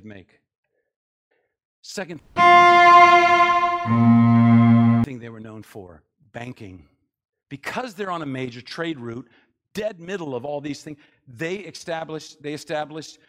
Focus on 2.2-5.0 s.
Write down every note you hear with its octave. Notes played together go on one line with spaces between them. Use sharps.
F4
A#2